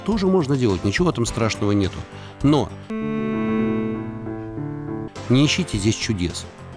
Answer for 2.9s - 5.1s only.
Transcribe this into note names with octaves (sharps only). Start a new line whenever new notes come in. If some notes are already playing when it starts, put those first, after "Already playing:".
Already playing: A3
D3
B2
A2
A2
B2
A2
A2
A2
D3
A2